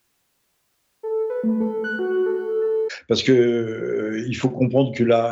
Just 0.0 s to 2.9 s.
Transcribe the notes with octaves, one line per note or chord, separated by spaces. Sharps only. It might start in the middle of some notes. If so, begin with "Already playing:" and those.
A4
B4
A3
A4
F#6
F#4
A4
A4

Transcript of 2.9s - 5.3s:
parce que euh, il faut comprendre que